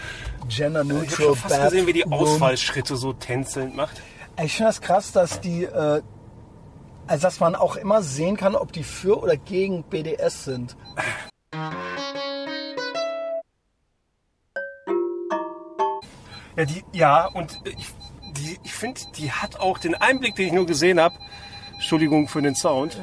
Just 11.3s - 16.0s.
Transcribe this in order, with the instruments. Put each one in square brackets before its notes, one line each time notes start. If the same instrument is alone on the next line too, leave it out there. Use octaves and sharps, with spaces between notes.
[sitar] D#3
F2
C#4
C#4
D#4
B4
E5
[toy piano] C#5
E4 F4 G4 A#4
E4 D#5 A#5 C#6 D6
G4 D#5 A5 C#6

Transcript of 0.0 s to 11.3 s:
Gender Ich habe neutral fast gesehen, wie die. Ausfallschritte so tänzelnd macht. Ich finde das krass, dass die, äh, also dass man auch immer sehen kann, ob die für oder gegen BDS sind.